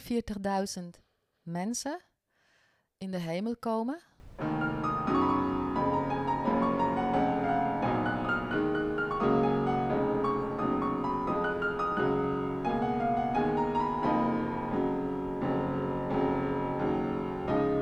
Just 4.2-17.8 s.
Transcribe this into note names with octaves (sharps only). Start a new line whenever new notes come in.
F1 D#2 D#3
F6
D#6
F#2 C#3 F#3 B3 D#4 D#6
C#6
B5
C#6
F#1 F2 C#3 B5
A#5
G#5
A#5
F#1 F#2 F3 A#3 C#4 B5
C#6
A#5
F#5
F1 F2 C#3 F#5
F5
F#5
A#1 A#2 F#3 B3 D#4 G#5
F#6
D#6
F6
D#2 D#3 G#3 F#6
F#6
F6
C#6
C#2 C#3 F#3 A#3 D#6
G#5
F#5
F1 F2 C#3 G#3 D#4
C#6
D#2 C#3 F#3 B3 D#6
C#6
B5
F2 F3 G#3 D#6
F#6
F6
D#6
C#2 C#3 F#3 F#6
C#2 B2 A#3 G#5
F#5
F5
F#5
D#2 D#3 G#3 B3 G#5
A#5
A#5
B5
F#1 F2 F3 A#3 D#4 B5
F2 C#3 F#3
F#1 F2 C#3 F#3
F#1 F2 C#3 F#3
D#2 C#3 F#3
C#2 C#3 F3 G#3 D#4 D#5